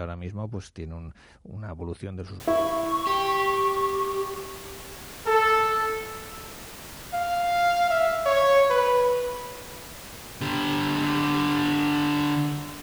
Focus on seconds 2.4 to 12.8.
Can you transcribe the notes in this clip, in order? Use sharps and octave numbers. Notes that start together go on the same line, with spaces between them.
E4 C#6
G4
A4
F5
E5
C#5
B4
D3 G4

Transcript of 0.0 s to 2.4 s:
ahora mismo pues tiene una evolución de sus